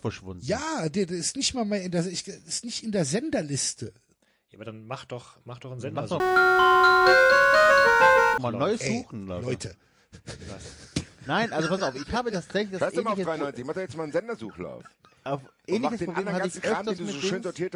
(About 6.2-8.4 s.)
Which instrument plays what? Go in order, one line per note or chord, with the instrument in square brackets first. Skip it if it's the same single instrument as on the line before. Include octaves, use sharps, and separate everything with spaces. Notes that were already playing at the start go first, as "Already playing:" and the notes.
Already playing: [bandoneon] F#4
[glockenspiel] F6
C6
F6
[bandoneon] C5 [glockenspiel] F#6
[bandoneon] C#5 [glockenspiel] F#6
[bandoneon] D#5 [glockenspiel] F#6
[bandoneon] C#5
[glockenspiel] F#6
[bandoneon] A#4
[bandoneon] C5 [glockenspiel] A5
[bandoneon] A#4